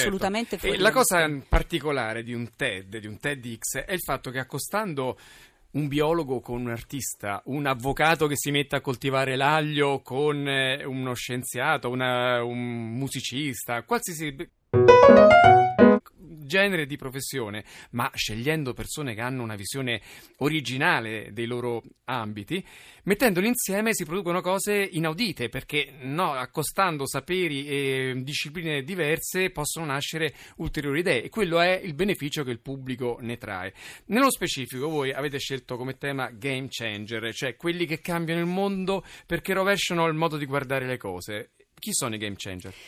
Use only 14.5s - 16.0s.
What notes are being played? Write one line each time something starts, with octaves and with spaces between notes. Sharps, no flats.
B2
B4
C#5
G#3 B3
D#5
F5
B2 F#5
G#3 B3